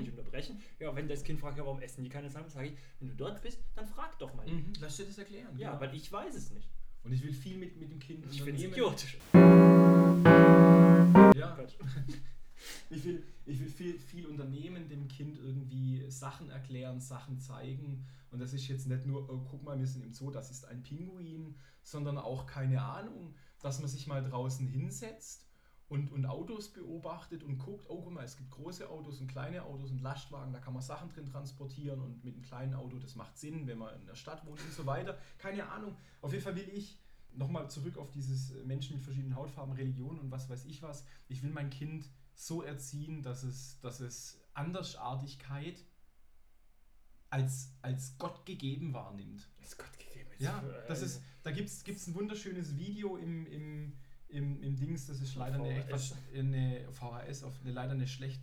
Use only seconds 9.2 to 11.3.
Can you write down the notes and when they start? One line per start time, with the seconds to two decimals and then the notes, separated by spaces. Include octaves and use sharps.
9.34 E3 F3 G3 C#4
10.25 E3 G3 C#4
11.15 G3 G#3 C4 G4 A#4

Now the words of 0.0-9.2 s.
nicht unterbrechen, ja, wenn das Kind fragt, ja, warum essen die keine Salami, sage ich, wenn du dort bist, dann frag doch mal. Mhm, lass dir das erklären. Ja, genau. weil ich weiß es nicht. Und ich will viel mit, mit dem Kind Ich finde es idiotisch.